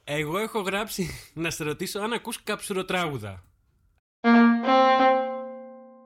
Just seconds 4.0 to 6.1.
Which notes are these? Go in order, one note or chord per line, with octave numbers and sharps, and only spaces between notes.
A#3
C4